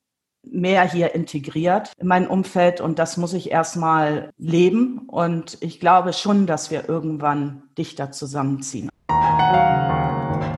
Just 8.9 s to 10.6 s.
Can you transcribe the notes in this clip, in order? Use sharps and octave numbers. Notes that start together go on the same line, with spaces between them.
D#2 A#5
D#2 G#5
F#5
F#3 F5
C#3
D#2
D#2
G#1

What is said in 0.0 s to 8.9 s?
mehr hier integriert in mein Umfeld und das muss ich erstmal leben und ich glaube schon, dass wir irgendwann dichter zusammenziehen.